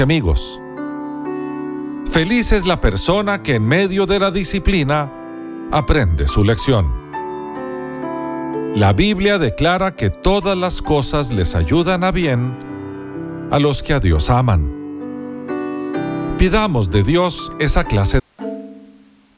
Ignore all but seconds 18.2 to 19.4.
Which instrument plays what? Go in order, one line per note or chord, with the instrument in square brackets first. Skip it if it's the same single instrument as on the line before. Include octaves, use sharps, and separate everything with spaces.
[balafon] G#3 C4 C#4 A4 A#4 E5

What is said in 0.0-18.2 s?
amigos, feliz es la persona que en medio de la disciplina aprende su lección. La Biblia declara que todas las cosas les ayudan a bien a los que a Dios aman. Pidamos de Dios esa clase